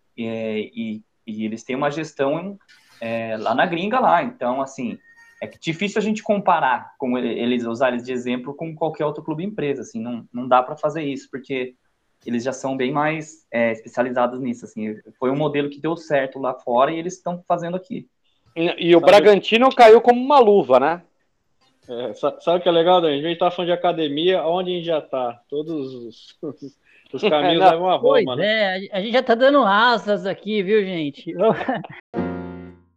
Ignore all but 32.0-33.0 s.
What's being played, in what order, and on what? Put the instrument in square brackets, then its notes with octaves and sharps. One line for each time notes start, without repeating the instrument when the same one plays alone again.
[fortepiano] F2 F3 F#3 A#3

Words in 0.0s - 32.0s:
é, e, e, eles têm uma gestão é, lá na gringa lá. Então, assim, é difícil a gente comparar, como eles usar eles de exemplo, com qualquer outro clube empresa, assim, não, não dá para fazer isso, porque eles já são bem mais é, especializados nisso, assim, foi um modelo que deu certo lá fora e eles estão fazendo aqui. E, e o Bragantino caiu como uma luva, né? É, sabe o que é legal, Dani? A gente tá falando de academia, onde a gente já tá? Todos os, os caminhos levam a Roma, pois né? É, a gente já tá dando asas aqui, viu, gente?